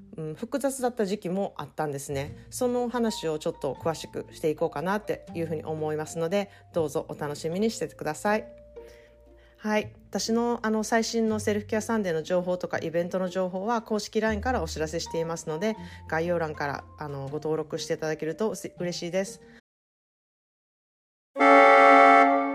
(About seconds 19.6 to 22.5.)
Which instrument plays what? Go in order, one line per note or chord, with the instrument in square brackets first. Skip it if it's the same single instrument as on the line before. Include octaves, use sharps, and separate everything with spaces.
[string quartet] C#4 [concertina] G4 A4 F5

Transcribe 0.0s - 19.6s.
うん、複雑だった時期もあったんですねその話をちょっと詳しくしていこうかなっていうふうに思いますのでどうぞお楽しみにしててくださいはい。私のあの最新のセルフケアサンデーの情報とかイベントの情報は公式 LINE からお知らせしていますので 概要欄からあのご登録していただけると嬉しいです。